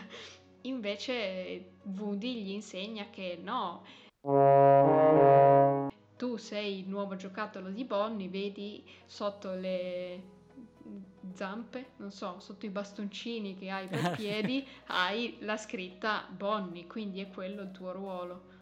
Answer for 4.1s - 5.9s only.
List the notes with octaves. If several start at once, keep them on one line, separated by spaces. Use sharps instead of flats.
C#3
D#3
C#3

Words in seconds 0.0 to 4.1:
Invece Woody gli insegna che no,